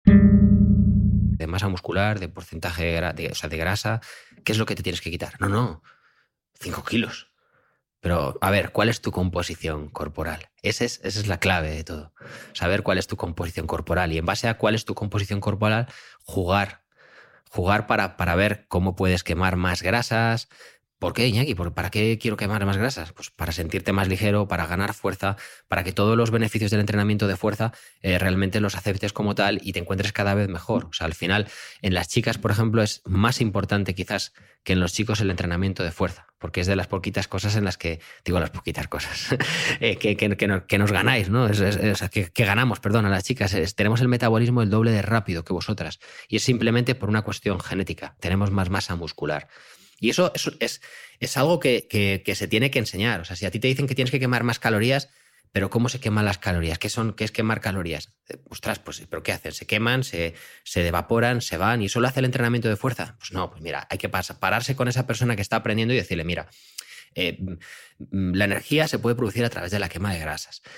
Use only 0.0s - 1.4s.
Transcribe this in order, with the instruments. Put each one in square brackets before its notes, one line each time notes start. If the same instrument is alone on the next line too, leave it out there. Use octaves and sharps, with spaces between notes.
[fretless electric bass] A1 D#2 G3 G#3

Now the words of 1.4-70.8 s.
¿De masa muscular? ¿De porcentaje de, de grasa? ¿Qué es lo que te tienes que quitar? No, no. 5 kilos. Pero, a ver, ¿cuál es tu composición corporal? Esa es, esa es la clave de todo. Saber cuál es tu composición corporal. Y en base a cuál es tu composición corporal, jugar. Jugar para, para ver cómo puedes quemar más grasas, ¿Por qué, Iñaki? ¿Para qué quiero quemar más grasas? Pues para sentirte más ligero, para ganar fuerza, para que todos los beneficios del entrenamiento de fuerza eh, realmente los aceptes como tal y te encuentres cada vez mejor. O sea, al final, en las chicas, por ejemplo, es más importante quizás que en los chicos el entrenamiento de fuerza, porque es de las poquitas cosas en las que, digo las poquitas cosas, eh, que, nos ganáis, ¿no? Es, que, ganamos, perdón, a las chicas. tenemos el metabolismo el doble de rápido que vosotras. Y es simplemente por una cuestión genética. Tenemos más masa muscular. Y eso, es, es, algo que, se tiene que enseñar. O sea, si a ti te dicen que tienes que quemar más calorías, pero ¿cómo se queman las calorías? ¿Qué, son, qué es quemar calorías? Eh, ostras, pues, ¿pero qué hacen? ¿Se queman, se, se evaporan, se van y solo hace el entrenamiento de fuerza? Pues no, pues mira, hay que pararse con esa persona que está aprendiendo y decirle, mira, eh, mm, la energía se puede producir a través de la quema de grasas.